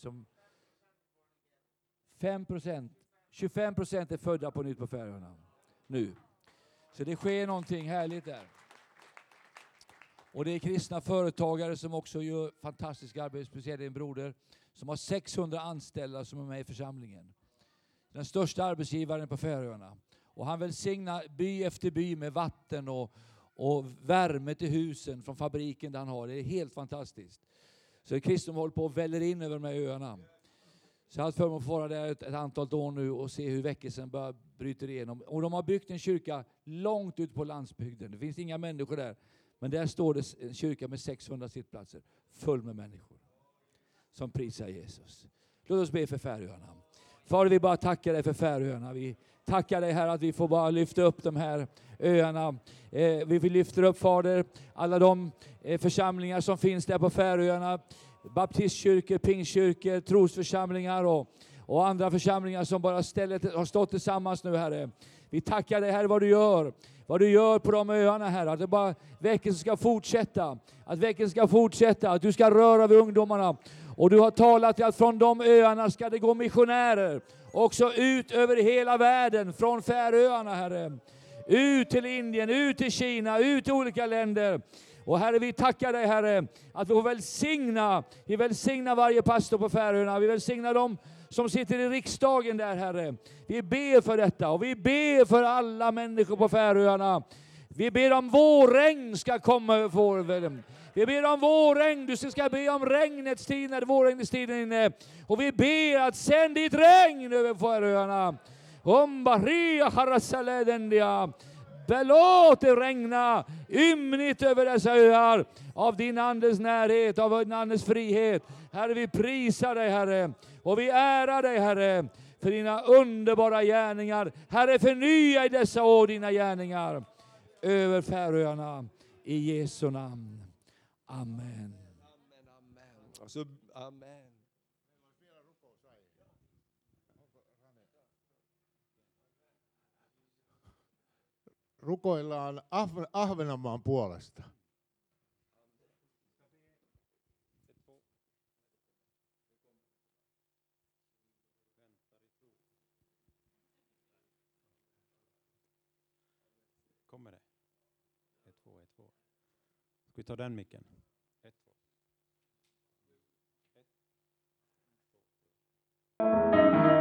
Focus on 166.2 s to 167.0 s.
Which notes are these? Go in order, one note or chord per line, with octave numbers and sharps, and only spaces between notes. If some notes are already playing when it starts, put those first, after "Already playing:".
Already playing: A3 E4
E2
F#2 D#4
D#3 E4
D#4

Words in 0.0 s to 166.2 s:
Som 5 25 procent är födda på nytt på Färöarna nu. Så det sker någonting härligt där. Och det är kristna företagare som också gör fantastiska arbete, speciellt en broder som har 600 anställda som är med i församlingen. Den största arbetsgivaren på Färöarna. Och han välsignar by efter by med vatten och, och värme till husen från fabriken där han har. Det är helt fantastiskt. Så kristendom håller på att väller in över de här öarna. Så jag har haft förmånen att få vara där ett, ett antal år nu och se hur väckelsen börjar bryter igenom. Och de har byggt en kyrka långt ut på landsbygden. Det finns inga människor där. Men där står det en kyrka med 600 sittplatser, full med människor som prisar Jesus. Låt oss be för Färöarna. Fader, vi bara tackar dig för Färöarna. Vi tackar dig här att vi får bara lyfta upp de här öarna. Eh, vi lyfter upp Fader, alla de eh, församlingar som finns där på Färöarna. Baptistkyrkor, pingstkyrkor, trosförsamlingar och, och andra församlingar som bara stället har stått tillsammans nu Herre. Vi tackar dig Herre vad du gör. Vad du gör på de öarna Herre. Att det bara väckelsen ska fortsätta. Att väckelsen ska fortsätta. Att du ska röra vid ungdomarna. Och du har talat att från de öarna ska det gå missionärer. Också ut över hela världen från Färöarna Herre. Ut till Indien, ut till Kina, ut till olika länder. Och Herre, vi tackar dig Herre, att vi får välsigna, vi välsignar varje pastor på Färöarna, vi välsignar dem som sitter i riksdagen där Herre. Vi ber för detta och vi ber för alla människor på Färöarna. Vi ber om vårregn ska komma över vår vi ber om vårregn, du ska be om regnets tid när vårregnets tid är inne. Och vi ber att sänd ditt regn över Färöarna. Ombaria Harasaledendia. Belåt det regna ymnigt över dessa öar av din Andes närhet, av din Andes frihet. Herre, vi prisar dig Herre och vi ärar dig Herre för dina underbara gärningar. Herre, förnya i dessa år dina gärningar över Färöarna. I Jesu namn. Amen. Alltså, amen. Rukoillaan Ahven- Ahvenanmaan puolesta. Ska vi ta den micken? Ett, två.